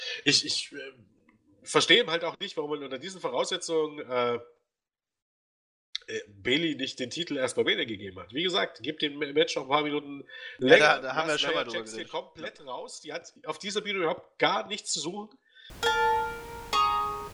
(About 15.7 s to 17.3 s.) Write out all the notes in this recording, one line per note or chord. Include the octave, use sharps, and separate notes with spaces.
A#4 A5
G#4 A#5 C#6 D#6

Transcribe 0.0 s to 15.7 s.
Ich, ich, äh, verstehe halt auch nicht, warum man unter diesen Voraussetzungen äh, äh, Bailey nicht den Titel erst bei Mania gegeben hat. Wie gesagt, gibt dem Match noch ein paar Minuten länger. Ja, da, da haben wir schon mal drüber gesehen. komplett raus. Die hat auf dieser Bühne überhaupt gar nichts zu suchen.